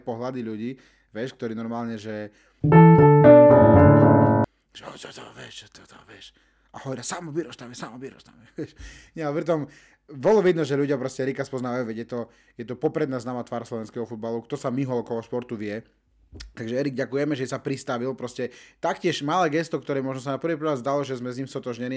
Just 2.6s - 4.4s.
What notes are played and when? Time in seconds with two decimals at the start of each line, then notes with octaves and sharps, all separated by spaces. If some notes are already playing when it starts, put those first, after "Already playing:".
2.64 D3
2.72 E3 A4
2.98 D3 A4
3.24 B2 D4
3.49 F#1 B2
3.61 A2
3.73 F#2 D3
3.84 A2
4.02 F#1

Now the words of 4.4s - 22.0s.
čo to, vieš, čo to, vieš. A hovoria, samo tam, samo tam, vieš. Nie, a pritom bolo vidno, že ľudia proste Rika spoznávajú, veď je to, je to popredná známa tvár slovenského futbalu, kto sa myhol okolo športu vie. Takže Erik, ďakujeme, že sa pristavil. Proste taktiež malé gesto, ktoré možno sa na prvý príklad zdalo, že sme s ním sotožnení